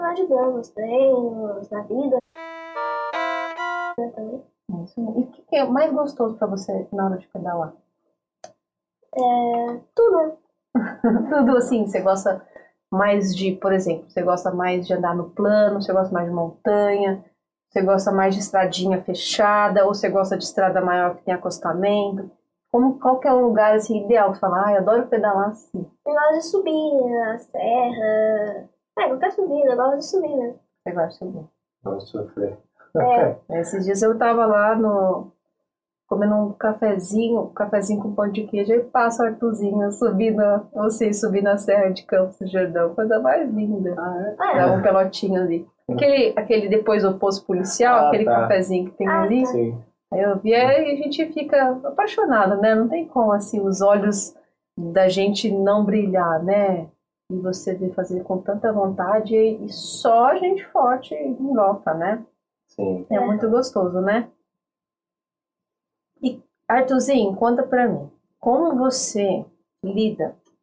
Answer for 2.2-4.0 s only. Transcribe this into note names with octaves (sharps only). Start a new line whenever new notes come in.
E4
A#4 D5
E4 C5 F5
F4 F5 B5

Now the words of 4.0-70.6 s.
né, também. Isso. E o que que é mais gostoso pra você na hora de pedalar? É, tudo, né? Tudo assim, você gosta mais de, por exemplo, você gosta mais de andar no plano, você gosta mais de montanha, você gosta mais de estradinha fechada, ou você gosta de estrada maior que tem acostamento? Como, qual que é o lugar assim, ideal? Você fala, ah, eu adoro pedalar assim. Eu gosto de subir na serra. É, qualquer subida, eu gosto de subir, né? Gosta de subir. Vamos sofrer. É, Esses dias eu tava lá no. comendo um cafezinho, um cafezinho com pão de queijo, e passa o Arthurzinho subindo, você subindo a Serra de Campos do Jordão, coisa mais linda. Ah, é? Dava um pelotinho ali. Aquele, aquele depois do posto policial, Ah, aquele tá. cafezinho que tem Ah, ali. tá. Sim. Aí eu vi, aí a gente fica apaixonado, né? Não tem como, assim, os olhos da gente não brilhar, né? E você ver fazer com tanta vontade e só gente forte em volta, né? Sim. É muito gostoso, né? E, Arthurzinho, conta pra mim. Como você lida